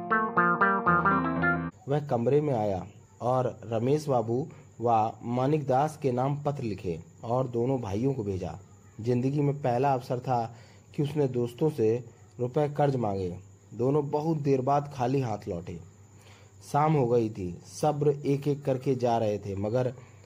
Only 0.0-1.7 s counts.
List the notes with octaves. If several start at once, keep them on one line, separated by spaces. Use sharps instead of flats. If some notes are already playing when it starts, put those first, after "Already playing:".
Already playing: A2 F3 F4
A3 A#3
F3 A#3
G3 A#3
E2 F3
G3
C4
E4
E2
F4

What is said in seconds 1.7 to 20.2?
वह कमरे में आया और रमेश बाबू व मानिक दास के नाम पत्र लिखे और दोनों भाइयों को भेजा। ज़िंदगी में पहला अवसर था कि उसने दोस्तों से रुपए कर्ज मांगे। दोनों बहुत देर बाद खाली हाथ लौटे। शाम हो गई थी। सब्र एक एक करके जा रहे थे, मगर